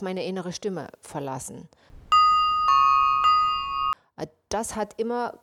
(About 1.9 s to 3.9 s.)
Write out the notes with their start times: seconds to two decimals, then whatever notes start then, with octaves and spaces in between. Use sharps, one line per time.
2.12 D#6
2.68 C#6
3.24 D#6